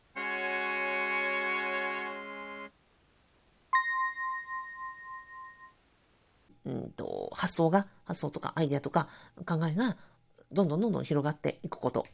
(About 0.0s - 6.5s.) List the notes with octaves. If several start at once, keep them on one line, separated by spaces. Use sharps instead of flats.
G#3 C#4 F#4 C#5 G#5 C6 C#7
C6 A#6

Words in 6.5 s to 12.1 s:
うんと、発想が、発想とかアイデアとか考えが、どんどんどんどん広がっていくこと。